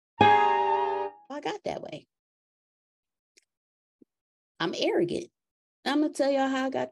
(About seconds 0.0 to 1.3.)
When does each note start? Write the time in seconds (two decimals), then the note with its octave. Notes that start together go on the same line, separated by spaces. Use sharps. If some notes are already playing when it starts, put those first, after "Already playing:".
0.21 G2 G4 G#4 G#5 A#5